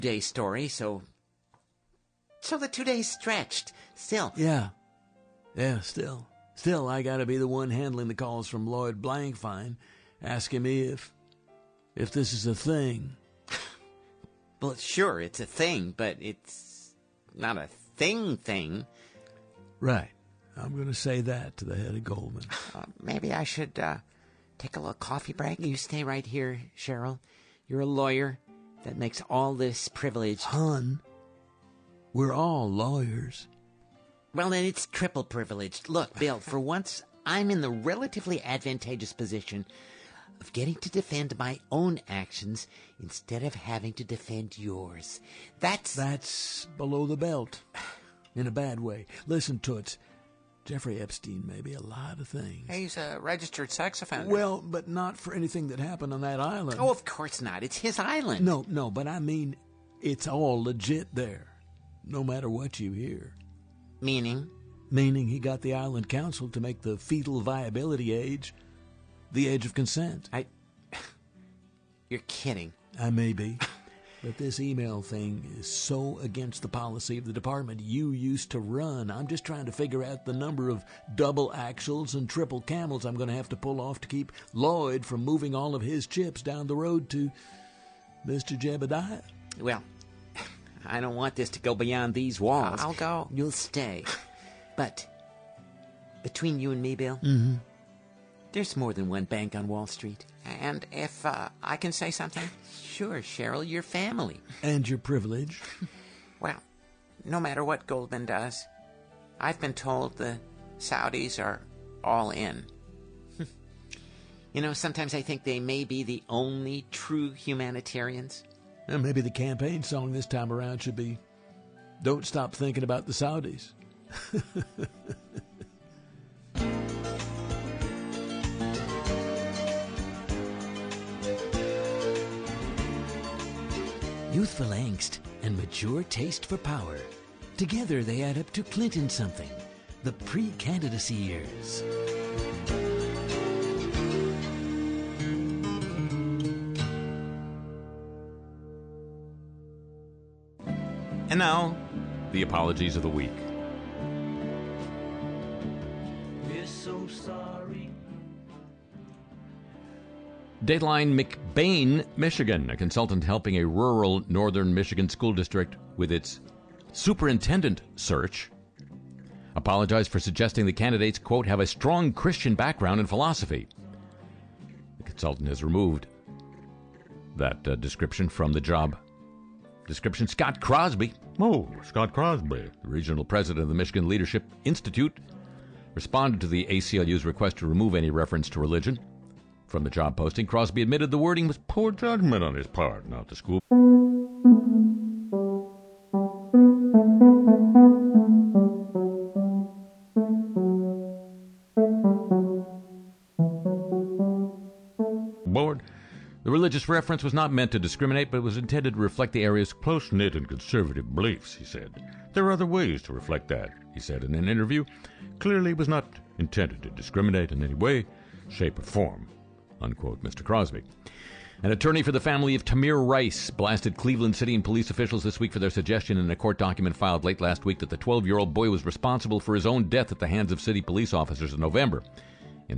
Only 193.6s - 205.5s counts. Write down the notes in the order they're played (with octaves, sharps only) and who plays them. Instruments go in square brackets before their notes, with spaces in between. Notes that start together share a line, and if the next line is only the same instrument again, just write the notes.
[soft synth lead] B3
B3
A3
G3
G3
B3
A3
B3
A3
B3
A3
G3
F#3
G3
A3
F#3
A3
G3
F#3
E3
F#3
F#3
G3
A3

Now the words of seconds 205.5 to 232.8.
board. the religious reference was not meant to discriminate, but was intended to reflect the area's Close knit and conservative beliefs, he said. There are other ways to reflect that, he said in an interview. Clearly, it was not intended to discriminate in any way, shape, or form. unquote, Mr. Crosby. An attorney for the family of Tamir Rice blasted Cleveland City and police officials this week for their suggestion in a court document filed late last week that the 12 year old boy was responsible for his own death at the hands of city police officers in November. In